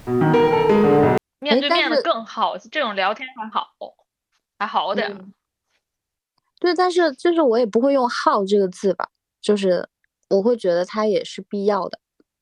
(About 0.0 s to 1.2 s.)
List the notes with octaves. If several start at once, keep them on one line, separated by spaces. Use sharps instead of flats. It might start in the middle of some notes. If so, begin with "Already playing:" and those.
B2
D#3
A#4
A4
G#3
D3
B1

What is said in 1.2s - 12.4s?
面对面的更好，这种聊天还好，还好点。对，但是就是我也不会用“耗”这个字吧，就是我会觉得它也是必要的，